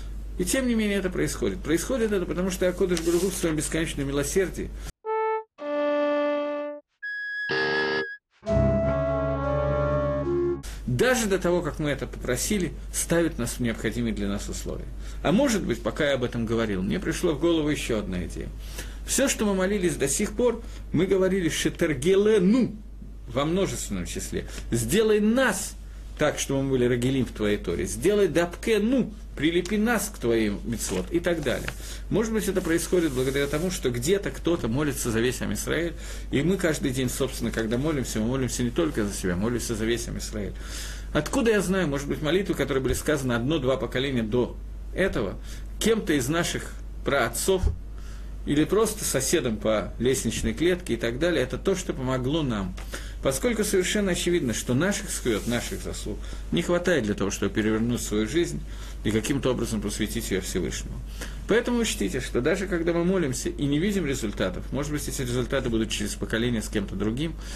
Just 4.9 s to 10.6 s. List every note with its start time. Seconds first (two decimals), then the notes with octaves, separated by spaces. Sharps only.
5.06 A4
5.63 D4
7.03 G#6
7.51 G4 A#4
8.47 C2 G2 G#3 E5
8.82 C#2 D3 C#4
9.43 D5
10.24 F4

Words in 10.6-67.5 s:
даже до того, как мы это попросили, ставит нас в необходимые для нас условия. А может быть, пока я об этом говорил, мне пришло в голову еще одна идея. Все, что мы молились до сих пор, мы говорили «шетергелену» во множественном числе. «Сделай нас так, чтобы мы были рагелим в твоей Торе. Сделай дапке, ну, прилепи нас к твоим мецвод и так далее. Может быть, это происходит благодаря тому, что где-то кто-то молится за весь Амисраэль, и мы каждый день, собственно, когда молимся, мы молимся не только за себя, молимся за весь Амисраэль. Откуда я знаю, может быть, молитвы, которые были сказаны одно-два поколения до этого, кем-то из наших праотцов, или просто соседом по лестничной клетке и так далее, это то, что помогло нам Поскольку совершенно очевидно, что наших сквет, наших заслуг не хватает для того, чтобы перевернуть свою жизнь и каким-то образом посвятить ее Всевышнему. Поэтому учтите, что даже когда мы молимся и не видим результатов, может быть, эти результаты будут через поколение с кем-то другим,